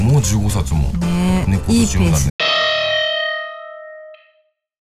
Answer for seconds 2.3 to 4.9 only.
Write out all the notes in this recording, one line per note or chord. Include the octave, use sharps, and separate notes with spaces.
D#5 E5